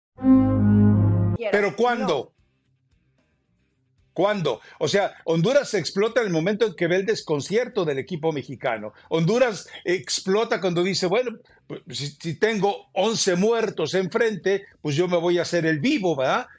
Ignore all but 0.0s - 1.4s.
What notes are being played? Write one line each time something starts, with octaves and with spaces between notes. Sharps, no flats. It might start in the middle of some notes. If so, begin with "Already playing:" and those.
G#1 G#2 C4
G#3
F3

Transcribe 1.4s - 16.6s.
quieras. Pero ¿cuándo? ¿Cuándo? O sea, Honduras se explota en el momento en que ve el desconcierto del equipo mexicano. Honduras explota cuando dice, bueno, pues, si, tengo 11 muertos enfrente, pues yo me voy a hacer el vivo, ¿verdad?